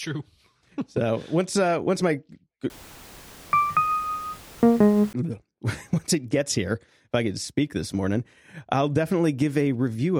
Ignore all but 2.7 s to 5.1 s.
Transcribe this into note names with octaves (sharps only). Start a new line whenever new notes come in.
D6
D#6
A#3
G#3